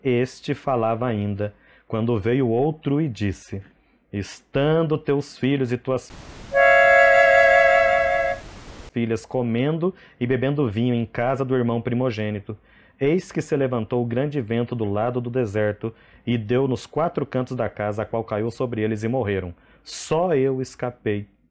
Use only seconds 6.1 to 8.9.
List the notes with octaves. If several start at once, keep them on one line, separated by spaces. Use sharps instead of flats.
C#5 E5 F5